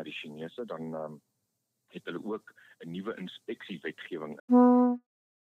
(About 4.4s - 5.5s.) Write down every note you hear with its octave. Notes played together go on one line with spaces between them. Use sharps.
B3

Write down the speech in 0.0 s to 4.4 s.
die Chinese dan um, het hulle ook 'n nuwe inspeksiewetgewing